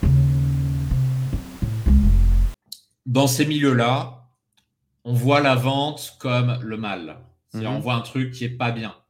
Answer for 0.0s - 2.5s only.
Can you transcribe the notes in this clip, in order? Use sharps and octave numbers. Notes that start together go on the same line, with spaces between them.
D#2 C#3
C3
F#3 C4
A2
C2 G#3
F1